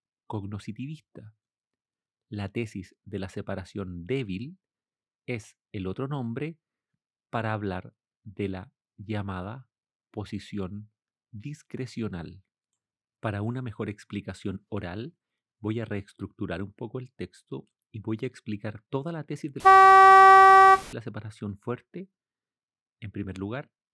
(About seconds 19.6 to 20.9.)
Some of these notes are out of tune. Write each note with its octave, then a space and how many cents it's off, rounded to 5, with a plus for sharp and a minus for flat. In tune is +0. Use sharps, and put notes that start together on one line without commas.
G4 -35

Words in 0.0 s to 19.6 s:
cognoscitivista. La tesis de la separación débil es el otro nombre para hablar de la llamada posición discrecional. Para una mejor explicación oral, voy a reestructurar un poco el texto y voy a explicar toda la tesis de